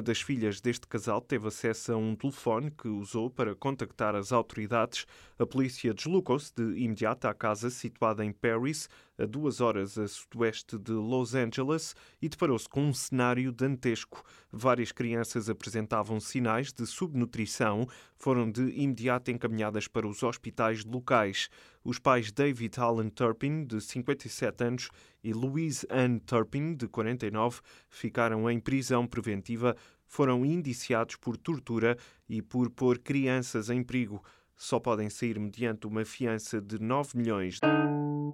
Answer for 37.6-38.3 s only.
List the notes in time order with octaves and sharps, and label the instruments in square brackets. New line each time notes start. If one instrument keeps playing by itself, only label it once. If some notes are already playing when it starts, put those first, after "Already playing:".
[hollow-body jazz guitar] D3 D#4